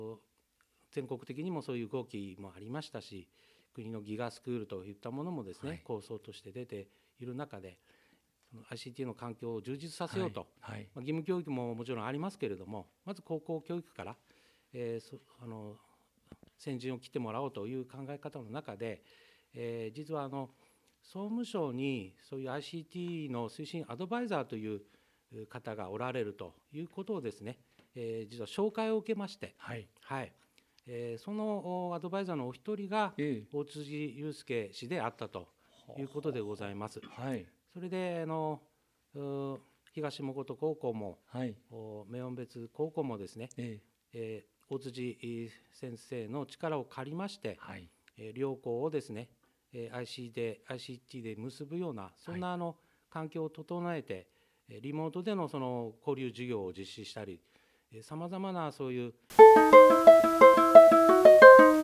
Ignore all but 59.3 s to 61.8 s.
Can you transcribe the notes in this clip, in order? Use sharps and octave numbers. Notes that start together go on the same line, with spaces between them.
A4
D#4
C5
E4
E5
E4
C5
E4
E5
E4
F#4
D#5
C5
D#4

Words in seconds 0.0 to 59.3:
全国的にもそういう動きもありましたし国のギガスクールといったものもですね、はい、構想として出ている中で ICT の環境を充実させようと、はい。はい、まあ、義務教育ももちろんありますけれどもまず高校教育からえー、あの先陣を切ってもらおうという考え方の中で、えー、実はあの 総務省にそういう ICT の推進アドバイザーという 方がおられるということをですね、えー、実は紹介を受けまして、はい。はい。えー、そのアドバイザーのお一人が大辻祐介氏であったということでございます。はい、それであの東本高校も、はい、明音別高校もですね、え。えー大辻先生の力を借りまして、はい、両校をですね IC で ICT で結ぶようなそんなあの 環境を整えて、リモートでのその交流授業を実施したりさまざまなそういう